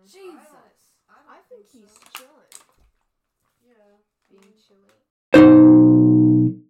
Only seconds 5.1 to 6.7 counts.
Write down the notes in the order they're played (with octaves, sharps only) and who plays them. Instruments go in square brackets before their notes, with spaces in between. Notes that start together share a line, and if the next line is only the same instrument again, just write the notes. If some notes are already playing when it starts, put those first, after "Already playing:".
[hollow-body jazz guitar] B1 A#2 D#4 C5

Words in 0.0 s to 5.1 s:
Jesus. I, don't I think so. he's chilling. Yeah. Being chilling.